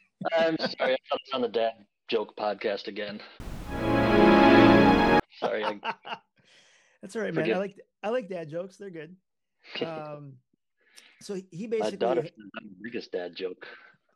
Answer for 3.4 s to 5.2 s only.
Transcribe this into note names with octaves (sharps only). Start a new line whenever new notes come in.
A#2 F3 G#3 C#4 E4 G#5
A5
D3 F#3 A#3 D#4 G#5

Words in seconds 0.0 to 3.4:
I'm sorry. I thought it was on the dad joke podcast again.